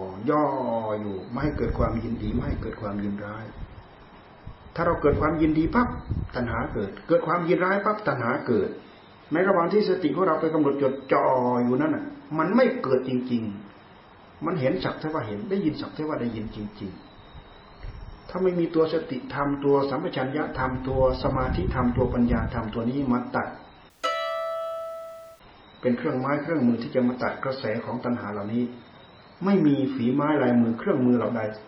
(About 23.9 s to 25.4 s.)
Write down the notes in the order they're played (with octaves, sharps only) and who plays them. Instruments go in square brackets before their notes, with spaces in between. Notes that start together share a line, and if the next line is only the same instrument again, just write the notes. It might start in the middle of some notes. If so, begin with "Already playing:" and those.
[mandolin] D5 E5